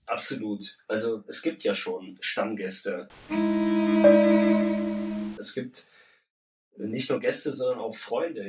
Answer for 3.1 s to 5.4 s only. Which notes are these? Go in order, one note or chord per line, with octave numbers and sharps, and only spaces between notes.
G#3 D#4 E4
D5